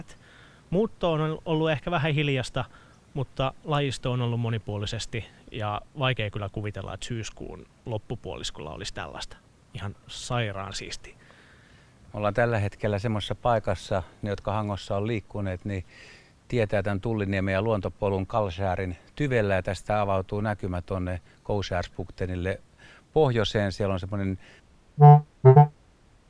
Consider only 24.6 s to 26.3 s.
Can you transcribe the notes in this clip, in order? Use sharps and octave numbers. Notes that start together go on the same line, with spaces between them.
D3
C3
D3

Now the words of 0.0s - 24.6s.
Et muutto on ollut ehkä vähän hiljasta, mutta lajisto on ollut monipuolisesti ja vaikea kyllä kuvitella, että syyskuun loppupuoliskolla olisi tällaista. Ihan sairaan siisti. Ollaan tällä hetkellä semmoisessa paikassa, ne jotka Hangossa on liikkuneet, niin tietää tämän Tulliniemen ja luontopolun Kalsäärin tyvellä ja tästä avautuu näkymä tuonne Kousjärspuktenille pohjoiseen. Siellä on semmoinen